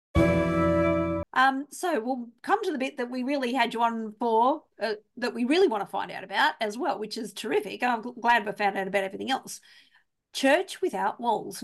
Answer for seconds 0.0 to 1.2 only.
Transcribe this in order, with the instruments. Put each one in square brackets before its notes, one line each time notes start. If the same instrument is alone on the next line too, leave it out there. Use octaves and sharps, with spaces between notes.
[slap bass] F2 B2 E3 [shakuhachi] E4 [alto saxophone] D5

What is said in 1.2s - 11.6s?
Um, so we'll come to the bit that we really had you on for, uh, that we really want to find out about as well, which is terrific. I'm glad we found out about everything else. Church without walls.